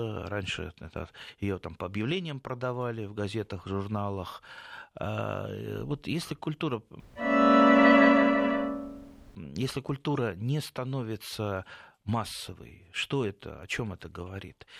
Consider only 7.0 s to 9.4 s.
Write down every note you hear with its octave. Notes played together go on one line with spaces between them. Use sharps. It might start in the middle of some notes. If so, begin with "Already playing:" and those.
G#3 A#3 C#4 B4 D5 E5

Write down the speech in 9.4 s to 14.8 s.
если культура не становится массовый. Что это? О чем это говорит?